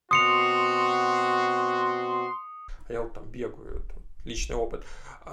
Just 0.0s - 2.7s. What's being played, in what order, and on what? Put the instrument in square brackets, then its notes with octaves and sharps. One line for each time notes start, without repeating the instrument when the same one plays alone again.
[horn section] B2 C4 F#4 [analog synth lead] C6 [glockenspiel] D#6 C#7 F7